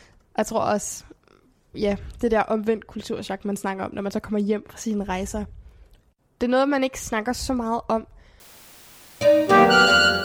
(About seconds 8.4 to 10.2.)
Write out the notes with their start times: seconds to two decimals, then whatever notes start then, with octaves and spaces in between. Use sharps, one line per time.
9.21 D#4 D5
9.49 D#2 F#3 A#3 B3 G4
9.70 F6 F#6
9.87 F2 G3 F5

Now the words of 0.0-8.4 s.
Jeg tror også, ja, det der omvendt kulturchok, man snakker om, når man så kommer hjem fra sine rejser. Det er noget, man ikke snakker så meget om,